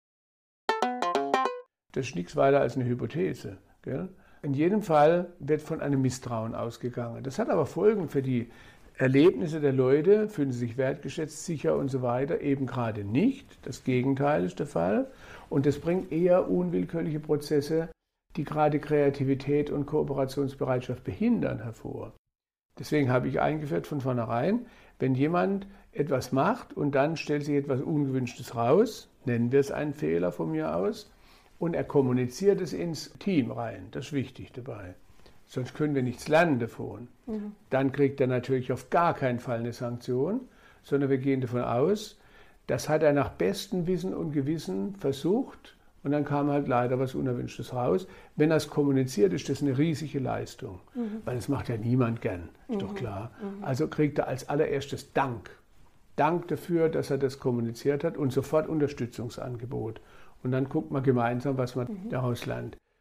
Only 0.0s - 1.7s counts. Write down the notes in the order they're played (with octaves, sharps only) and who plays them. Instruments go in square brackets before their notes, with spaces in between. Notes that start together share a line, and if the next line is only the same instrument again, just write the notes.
[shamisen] A4
B3
F3
C#3
C4
B4